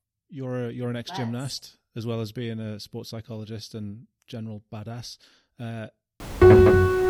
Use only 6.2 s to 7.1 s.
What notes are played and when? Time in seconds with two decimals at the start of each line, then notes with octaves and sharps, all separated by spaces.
6.41 F#2 F#4
6.50 G#2
6.58 F#2
6.66 G#2
6.74 F#2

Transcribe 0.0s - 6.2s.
you're a, you're an ex gymnast as well as being a sports psychologist and general badass. Uh,